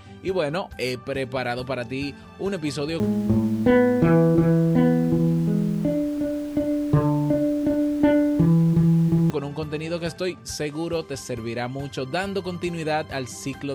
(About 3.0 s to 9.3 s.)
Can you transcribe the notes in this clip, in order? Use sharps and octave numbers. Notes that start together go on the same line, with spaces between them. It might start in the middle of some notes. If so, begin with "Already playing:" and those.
Already playing: A2 G#3
A2
B3
E3
E3
B3
E3
G#3
D4
D4
D4
D3
D4
D4
D4
E3
E3
E3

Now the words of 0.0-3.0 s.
y bueno, he preparado para ti un episodio